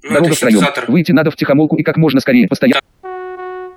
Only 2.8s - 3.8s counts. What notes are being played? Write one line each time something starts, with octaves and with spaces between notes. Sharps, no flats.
F#4
F#4